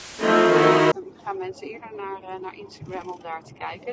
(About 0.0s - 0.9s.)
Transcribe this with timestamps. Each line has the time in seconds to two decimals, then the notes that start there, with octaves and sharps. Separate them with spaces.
0.19 F3 A3 C4 D#4 E4
0.50 D#3 D#4 E4 F#4 A#4 D#5